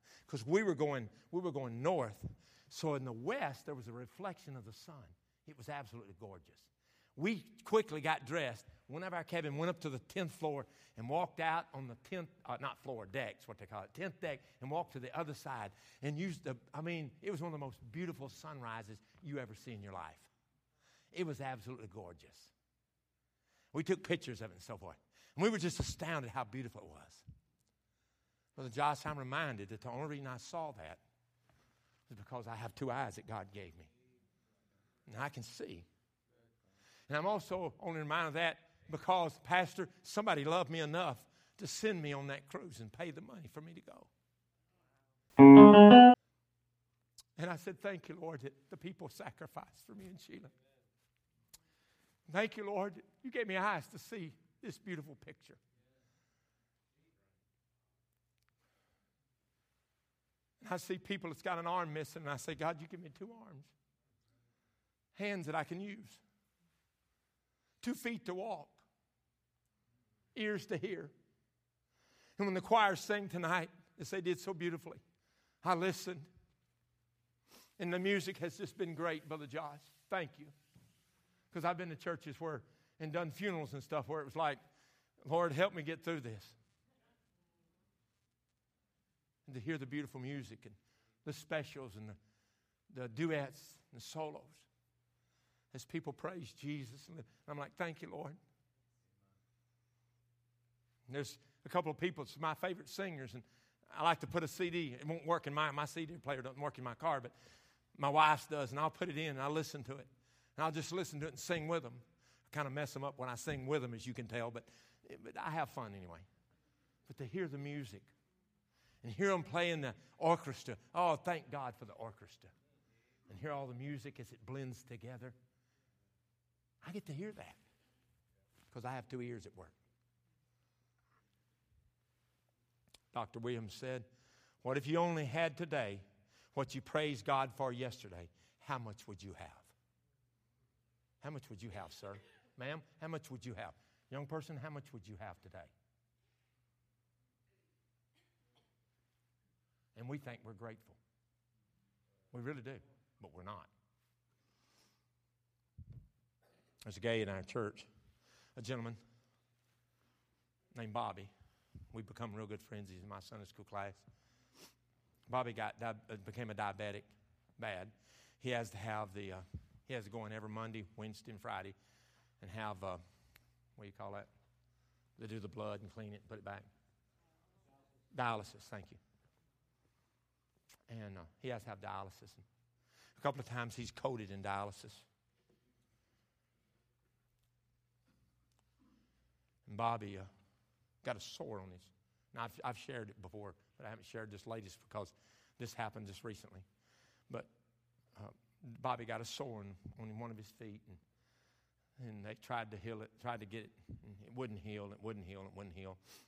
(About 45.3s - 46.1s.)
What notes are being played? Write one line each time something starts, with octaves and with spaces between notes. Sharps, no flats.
C#3
G#3
G#3
B3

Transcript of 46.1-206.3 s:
And I said, Thank you, Lord, that the people sacrificed for me and Sheila. Thank you, Lord, you gave me eyes to see this beautiful picture. And I see people that's got an arm missing, and I say, God, you give me two arms, hands that I can use two feet to walk, ears to hear. And when the choir sang tonight, as they did so beautifully, I listened. And the music has just been great, Brother Josh. Thank you. Because I've been to churches where, and done funerals and stuff where it was like, Lord, help me get through this. And to hear the beautiful music and the specials and the, the duets and the solos as people praise Jesus. And I'm like, thank you, Lord. There's a couple of people, it's my favorite singers, and I like to put a CD. It won't work in my, my CD player, doesn't work in my car, but my wife's does, and I'll put it in and I'll listen to it. And I'll just listen to it and sing with them. I kind of mess them up when I sing with them, as you can tell, but, but I have fun anyway. But to hear the music and hear them playing the orchestra, oh, thank God for the orchestra. And hear all the music as it blends together. I get to hear that because I have two ears at work. Dr. Williams said, What if you only had today what you praised God for yesterday? How much would you have? How much would you have, sir? Ma'am, how much would you have? Young person, how much would you have today? And we think we're grateful. We really do, but we're not. There's a guy in our church, a gentleman named Bobby. We've become real good friends. He's in my Sunday school class. Bobby got uh, became a diabetic, bad. He has to have the uh, he has to go in every Monday, Wednesday, and Friday, and have uh, what do you call that? They do the blood and clean it, and put it back. Dialysis. Thank you. And uh, he has to have dialysis. A couple of times he's coded in dialysis. And Bobby uh, got a sore on his. Now, I've, I've shared it before, but I haven't shared this latest because this happened just recently. But uh, Bobby got a sore on, on one of his feet, and, and they tried to heal it, tried to get it, it wouldn't heal, it wouldn't heal, it wouldn't heal.